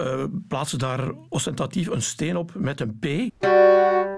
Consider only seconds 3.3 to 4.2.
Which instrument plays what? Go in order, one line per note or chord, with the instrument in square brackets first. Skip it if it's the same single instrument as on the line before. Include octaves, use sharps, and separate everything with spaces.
[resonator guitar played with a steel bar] G3 [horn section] F#4